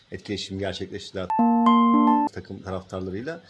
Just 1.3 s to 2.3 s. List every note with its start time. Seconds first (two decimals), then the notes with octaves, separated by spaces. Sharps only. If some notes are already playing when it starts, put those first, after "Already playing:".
Already playing: A5
1.39 A#3
1.66 A#3 C6
1.94 D4
2.07 A5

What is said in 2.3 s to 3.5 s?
takım taraftarlarıyla.